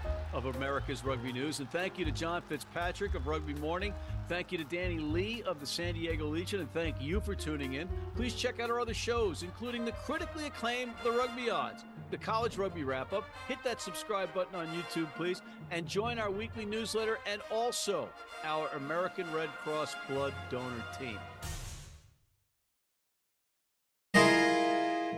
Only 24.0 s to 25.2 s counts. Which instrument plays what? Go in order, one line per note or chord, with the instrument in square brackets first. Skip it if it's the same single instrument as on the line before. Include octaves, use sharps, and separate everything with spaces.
[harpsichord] E4 F4 G#4 A#4 D#5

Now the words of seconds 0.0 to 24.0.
of America's Rugby News, and thank you to John Fitzpatrick of Rugby Morning. Thank you to Danny Lee of the San Diego Legion, and thank you for tuning in. Please check out our other shows, including the critically acclaimed The Rugby Odds, the College Rugby Wrap Up. Hit that subscribe button on YouTube, please, and join our weekly newsletter and also our American Red Cross Blood Donor Team.